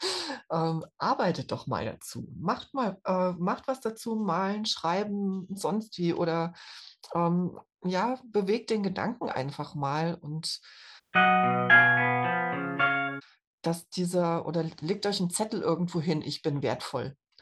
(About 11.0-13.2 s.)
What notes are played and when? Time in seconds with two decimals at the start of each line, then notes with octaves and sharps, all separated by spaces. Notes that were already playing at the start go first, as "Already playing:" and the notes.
11.15 F#3 D#5 F#5
11.43 B2
11.70 B2 F5 G#5
11.97 B3
12.24 F3
12.52 C#3
12.79 C#3 C#5 F5